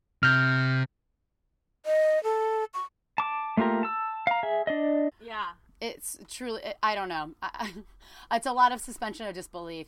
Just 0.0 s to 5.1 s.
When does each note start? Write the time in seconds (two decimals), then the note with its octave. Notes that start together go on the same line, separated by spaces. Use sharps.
0.23 C3 F6 G6
1.85 D#5
2.24 A4
2.74 C#6
3.18 A5 D6
3.57 A3 A#3 F4 G4 A#4
3.83 A5 E6
4.27 F5 A#5
4.43 G#4 E5
4.67 D4 D5 D#5